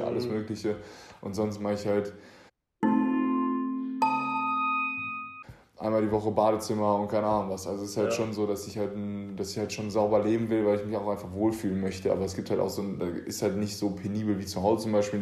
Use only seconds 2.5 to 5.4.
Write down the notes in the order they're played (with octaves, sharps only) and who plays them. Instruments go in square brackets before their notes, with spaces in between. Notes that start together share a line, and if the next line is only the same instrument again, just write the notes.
[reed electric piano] A3 C4 [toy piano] D#4 [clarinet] F4
[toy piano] A5 [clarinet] D#6